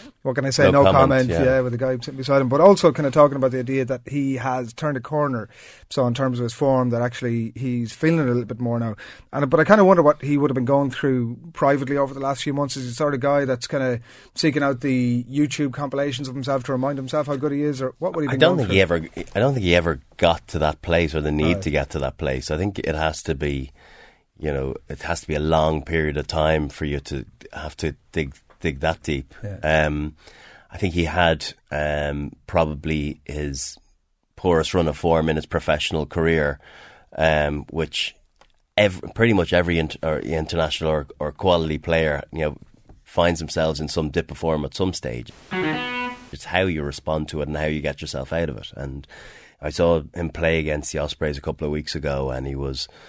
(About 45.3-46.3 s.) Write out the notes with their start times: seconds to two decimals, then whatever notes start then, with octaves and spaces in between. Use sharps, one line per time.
45.53 F#3
45.63 D#3
45.73 B3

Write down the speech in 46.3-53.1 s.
It's how you respond to it and how you get yourself out of it. And I saw him play against the Ospreys a couple of weeks ago, and he was